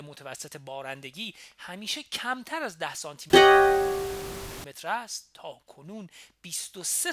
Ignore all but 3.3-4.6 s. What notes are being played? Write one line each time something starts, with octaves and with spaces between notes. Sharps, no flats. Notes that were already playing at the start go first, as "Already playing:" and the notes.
G4 C#5 D#5 F#5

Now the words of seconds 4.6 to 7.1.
متر است تا کنون 23